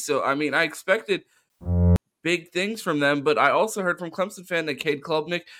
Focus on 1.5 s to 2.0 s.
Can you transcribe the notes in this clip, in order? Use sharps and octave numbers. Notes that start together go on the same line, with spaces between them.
F2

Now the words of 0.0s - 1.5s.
So I mean, I expected